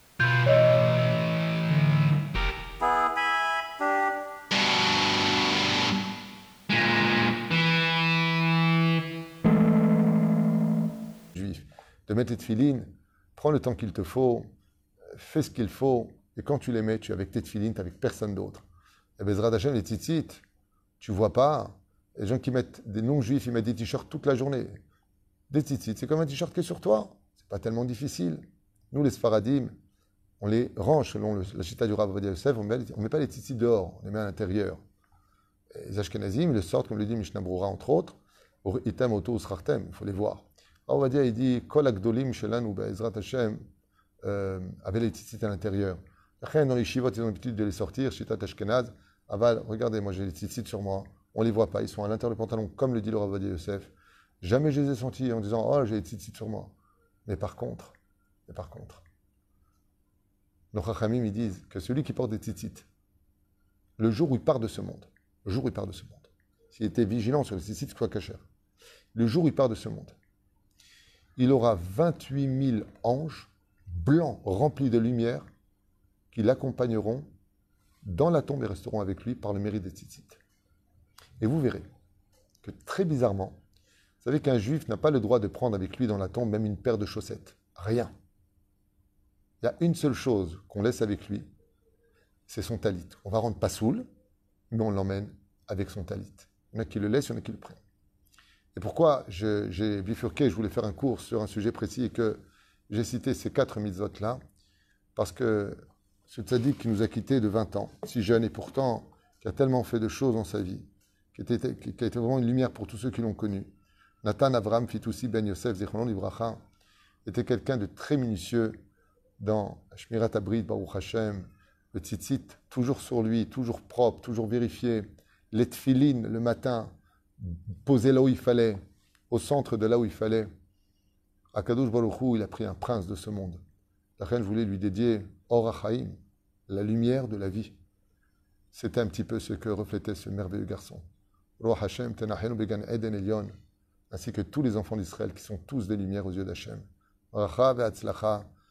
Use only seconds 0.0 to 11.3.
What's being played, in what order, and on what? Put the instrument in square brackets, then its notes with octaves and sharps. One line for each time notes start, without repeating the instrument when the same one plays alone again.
[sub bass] B2 [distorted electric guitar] F4 B4 [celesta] G6
[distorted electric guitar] E3 A3 [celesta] C#5 D#5
[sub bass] D3
[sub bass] F1 [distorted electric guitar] G4 A#4
[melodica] B3 E4 G#4
E5 G#5 B5
D4 G4
[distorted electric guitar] G2 B2
A#2 G#3
E3
[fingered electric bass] E3 G#3 A3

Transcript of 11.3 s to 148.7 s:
juif. De mettre les tefilines, prends le temps qu'il te faut, fais ce qu'il faut, et quand tu les mets, tu es avec tes tefilines, tu avec personne d'autre. Et Bezrat Hashem, les tzitzit, tu vois pas. Les gens qui mettent des non-juifs, ils mettent des t-shirts toute la journée. Des tzitzit, c'est comme un t-shirt qui est sur toi. C'est pas tellement difficile. Nous, les Sfaradim, on les range selon la chita du Rav Yosef, on ne met pas les tzitzit dehors, on les met à l'intérieur les Ashkenazim, le sortent, comme le dit Mishnah Brura, entre autres, item auto il faut les voir. on va dire, il dit, kol akdolim shelanu Hashem, euh, avait les tzitzit à l'intérieur. Après, dans les shivot, ils ont l'habitude de les sortir, shitat Ashkenaz, aval, regardez, moi j'ai les tzitzit sur moi, on les voit pas, ils sont à l'intérieur du pantalon, comme le dit le Rav Yosef. Jamais je les ai sentis en disant, oh, j'ai les tzitzit sur moi. Mais par contre, mais par contre, nos Chachamim, ils disent que celui qui porte des tzitzit, le jour où il part de ce monde, le jour où il part de ce monde. S'il était vigilant sur les sites soit caché. Le jour où il part de ce monde, il aura 28 000 anges blancs remplis de lumière qui l'accompagneront dans la tombe et resteront avec lui par le mérite des tzitzit. Et vous verrez que très bizarrement, vous savez qu'un juif n'a pas le droit de prendre avec lui dans la tombe même une paire de chaussettes. Rien. Il y a une seule chose qu'on laisse avec lui, c'est son talit. On va rendre pas saoul, mais on l'emmène avec son talit. Il y en a qui le laissent, il y en a qui le prennent. Et pourquoi j'ai bifurqué, je voulais faire un cours sur un sujet précis et que j'ai cité ces quatre mitzvot-là, parce que ce tzaddik qui nous a quittés de 20 ans, si jeune et pourtant qui a tellement fait de choses dans sa vie, qui, a été vraiment une lumière pour tous ceux qui l'ont connu. Nathan Avram Fitoussi Ben Yosef Zichronon Libracha était quelqu'un de très minutieux dans Shmirat Abrid, Baruch Hashem, le tzitzit, toujours sur lui, toujours propre, toujours vérifié, les tfilines le matin, posé là où il fallait, au centre de là où il fallait. Akadosh Baruch il a pris un prince de ce monde. La reine voulait lui dédier Orachaim, la lumière de la vie. C'était un petit peu ce que reflétait ce merveilleux garçon. Roi Hashem, Began Eden Elion, ainsi que tous les enfants d'Israël qui sont tous des lumières aux yeux d'Hachem. Racha ve'atzlacha,